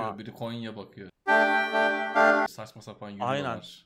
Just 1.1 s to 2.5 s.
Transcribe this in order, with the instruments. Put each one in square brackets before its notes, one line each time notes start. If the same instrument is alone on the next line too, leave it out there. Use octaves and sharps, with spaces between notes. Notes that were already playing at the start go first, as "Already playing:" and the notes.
[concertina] A3 D4 G4 G5
A3 D4 G4
A3 D4 G4 F5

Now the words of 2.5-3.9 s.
Saçma sapan Aynen.